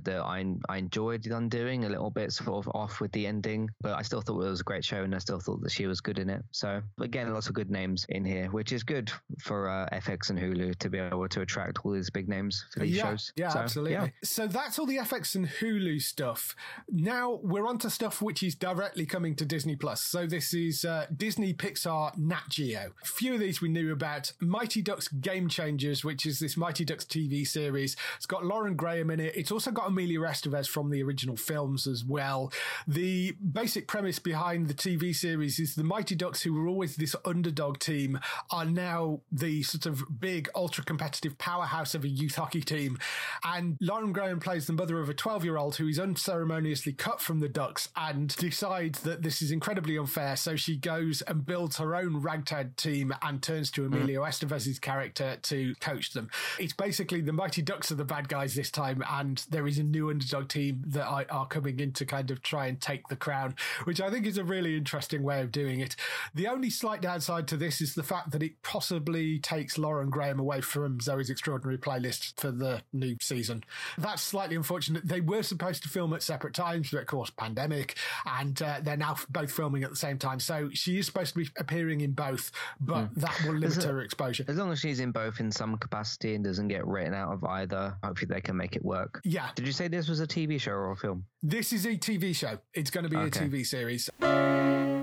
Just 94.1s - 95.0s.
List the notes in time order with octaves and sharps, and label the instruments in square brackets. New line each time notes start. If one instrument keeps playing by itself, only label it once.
[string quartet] C#3 C#4 [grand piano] F4 D5 E5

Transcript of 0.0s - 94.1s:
That I I enjoyed Undoing a little bit sort of off with the ending, but I still thought it was a great show, and I still thought that she was good in it. So again, lots of good names in here, which is good for uh, FX and Hulu to be able to attract all these big names for these yeah, shows. Yeah, so, absolutely. Yeah. So that's all the FX and Hulu stuff. Now we're on to stuff which is directly coming to Disney Plus. So this is uh, Disney Pixar Nat Geo. A few of these we knew about. Mighty Ducks Game Changers, which is this Mighty Ducks TV series. It's got Lauren Graham in it. It's also got Emilio Estevez from the original films as well. The basic premise behind the TV series is the Mighty Ducks, who were always this underdog team, are now the sort of big ultra competitive powerhouse of a youth hockey team. And Lauren Graham plays the mother of a 12 year old who is unceremoniously cut from the Ducks and decides that this is incredibly unfair. So she goes and builds her own ragtag team and turns to Emilio mm. Estevez's character to coach them. It's basically the Mighty Ducks are the bad guys this time, and there is a new underdog team that are coming in to kind of try and take the crown, which I think is a really interesting way of doing it. The only slight downside to this is the fact that it possibly takes Lauren Graham away from Zoey's Extraordinary Playlist for the new season. That's slightly unfortunate. They were supposed to film at separate times, but of course, pandemic, and uh, they're now both filming at the same time. So she is supposed to be appearing in both, but mm. that will limit her exposure. As long as she's in both in some capacity and doesn't get written out of either, hopefully they can make it work. Yeah. Did you say this was a TV show or a film? This is a TV show. It's going to be okay. a TV series.